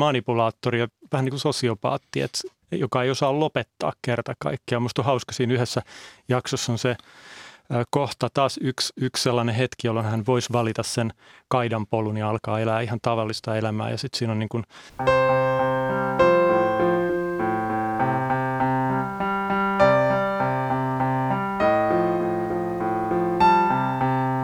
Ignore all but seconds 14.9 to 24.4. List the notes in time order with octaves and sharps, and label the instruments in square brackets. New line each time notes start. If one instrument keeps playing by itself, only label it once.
[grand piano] C3
C5
C3
C3
G3
F3 C5
A2
F3
F3
A2
A2
C3
C3
C3
G3
G3
G3
C3 D5
G3
C3
C3
C3
G3
A2 D#5
F3
A2
F3
A2
F3
G3 A5
C3
C3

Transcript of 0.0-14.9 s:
manipulaattori ja vähän niin kuin sosiopaatti, että, joka ei osaa lopettaa kerta kaikkiaan. Minusta on hauska siinä yhdessä jaksossa on se kohta taas yksi, yksi sellainen hetki, jolloin hän voisi valita sen kaidan polun ja alkaa elää ihan tavallista elämää ja sitten siinä on niin kuin